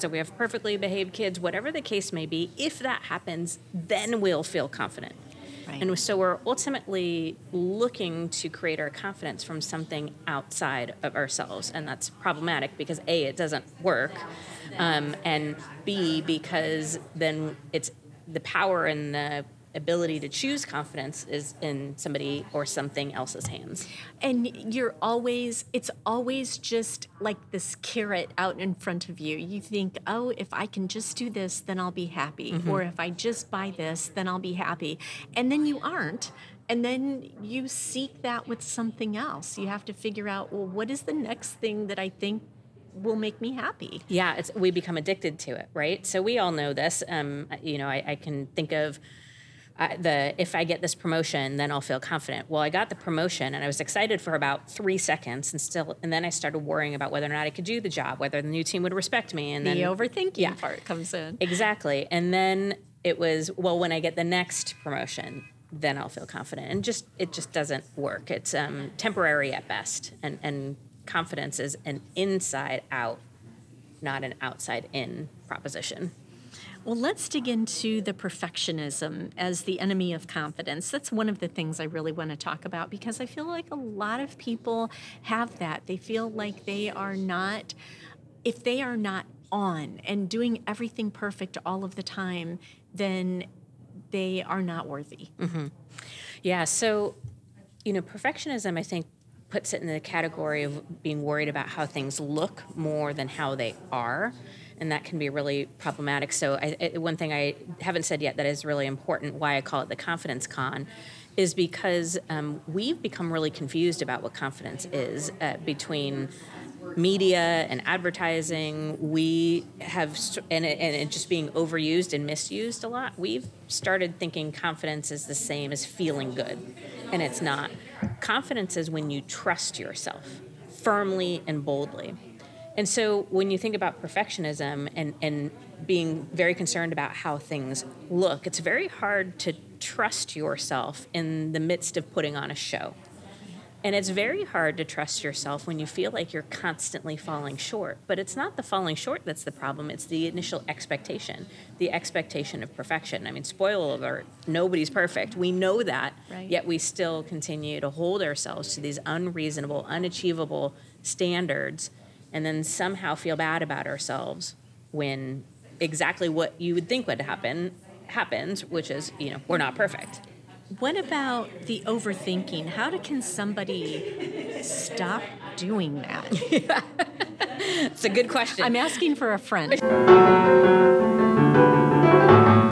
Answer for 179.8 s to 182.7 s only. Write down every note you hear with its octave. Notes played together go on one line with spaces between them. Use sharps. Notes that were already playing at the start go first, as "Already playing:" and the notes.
Already playing: A3 C4
B2
F#3 F#4 A4
F#3
C4
F#3
C4
A3
A3
D3
D3 G4 B4
D3
D3
E4
C4 F#4
G4
A2 F#4 A4
A2